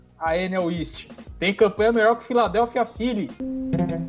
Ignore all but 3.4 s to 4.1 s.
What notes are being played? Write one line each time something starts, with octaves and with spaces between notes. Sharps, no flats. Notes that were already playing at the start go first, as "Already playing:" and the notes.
Already playing: C4
E3
F3
E3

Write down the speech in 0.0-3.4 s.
a NL East. Tem campanha melhor que o Philadelphia Phillies.